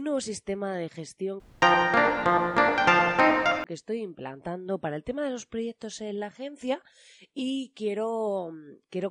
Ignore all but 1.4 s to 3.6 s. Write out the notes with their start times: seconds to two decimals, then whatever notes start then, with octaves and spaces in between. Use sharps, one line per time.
1.62 F3 G5 A#5
1.94 A#3 D4
2.26 F3
2.57 A#3 D4
2.78 G5
2.87 F3 F5 A5
3.19 C4 D#4
3.46 F5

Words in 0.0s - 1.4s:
nuevo sistema de gestión